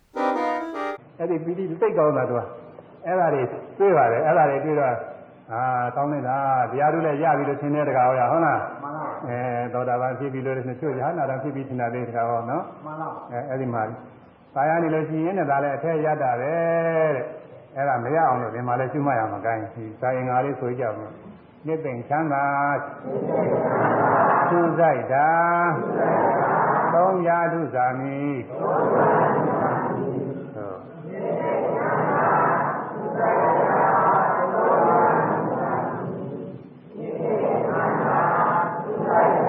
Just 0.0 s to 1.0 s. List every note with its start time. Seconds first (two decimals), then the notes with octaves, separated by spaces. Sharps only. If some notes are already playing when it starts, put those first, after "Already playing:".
0.16 C4 D4 D#4 G4 A#4 B4
0.35 B3 D#4 F4 A#4
0.59 E4
0.73 D4 G4 G#4 A#4